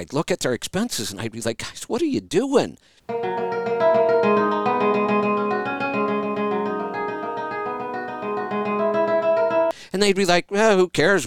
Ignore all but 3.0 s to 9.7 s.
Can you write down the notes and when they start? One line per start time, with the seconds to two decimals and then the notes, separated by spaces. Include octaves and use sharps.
3.09 A#3
3.23 F#3
3.37 A#3
3.52 A#4
3.66 A#3
3.80 E4
3.94 A#3
4.09 A#4
4.23 G#3
4.37 D#4
4.51 D#4
4.66 B3
4.80 G#3
4.94 G#3
5.08 G#3
5.23 G#3
5.37 C#4
5.51 F#4
5.65 C#4
5.80 C#4
5.94 G#3
6.08 G#3
6.23 G#3
6.36 G#3
6.51 F#3
6.65 D#4
6.79 A#3
6.94 G#4
7.08 D#4
7.23 A#3
7.37 D#4
7.51 G#4
7.66 B3
7.80 B3
7.94 F#4
8.08 D#4
8.22 G#3
8.37 F#4
8.51 G#3
8.65 G#3
8.79 E4
8.94 E4
9.07 E4
9.22 E4
9.37 A#4
9.50 E4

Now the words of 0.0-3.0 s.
I'd look at their expenses and I'd be like, guys, what are you doing?